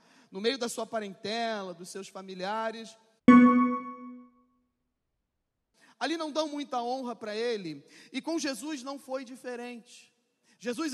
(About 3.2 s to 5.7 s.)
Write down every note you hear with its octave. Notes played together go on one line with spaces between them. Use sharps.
B3 C#6